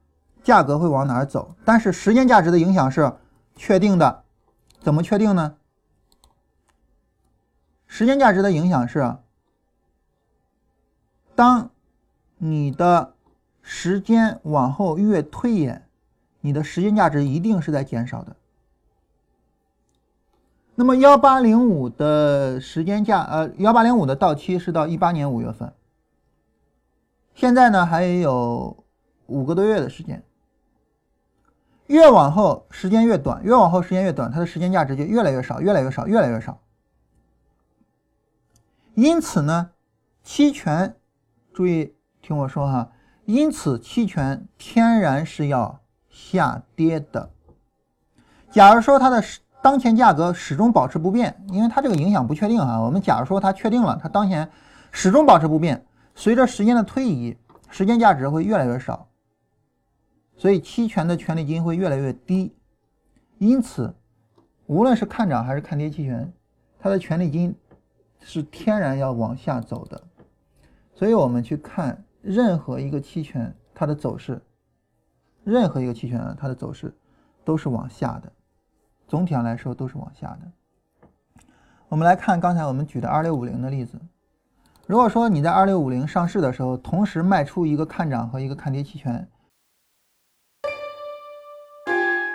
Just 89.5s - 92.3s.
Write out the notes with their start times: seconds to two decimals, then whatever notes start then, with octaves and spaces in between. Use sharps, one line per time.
90.64 D5 D7
91.87 F4 G4 G#5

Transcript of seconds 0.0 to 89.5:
价格会往哪儿走。但是时间价值的影响是确定的，怎么确定呢？时间价值的影响是，当你的时间往后越推延，你的时间价值一定是在减少的。那么幺八零五的时间价，呃，幺八零五的到期是到一八年五月份，现在呢还有五个多月的时间。越往后时间越短，越往后时间越短，它的时间价值就越来越少，越来越少，越来越少。因此呢，期权，注意听我说哈，因此期权天然是要下跌的。假如说它的当前价格始终保持不变，因为它这个影响不确定哈。我们假如说它确定了，它当前始终保持不变，随着时间的推移，时间价值会越来越少，所以期权的权利金会越来越低。因此，无论是看涨还是看跌期权，它的权利金是天然要往下走的。所以我们去看任何一个期权它的走势，任何一个期权啊它的走势都是往下的。总体上来说都是往下的。我们来看刚才我们举的二六五零的例子。如果说你在二六五零上市的时候，同时卖出一个看涨和一个看跌期权，